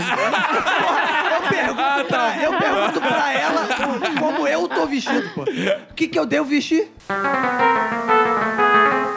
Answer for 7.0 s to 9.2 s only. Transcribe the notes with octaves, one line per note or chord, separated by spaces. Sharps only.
G3
C#4
C4
B3
C4 A#4
A3
A#3
B3 A4
A#3
G#3
A3
B3 G#4
A3
C#4
C4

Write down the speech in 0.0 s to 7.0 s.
Porra, eu, pergunto pra, eu pergunto pra ela como eu tô vestido, pô. O que, que eu devo vestir?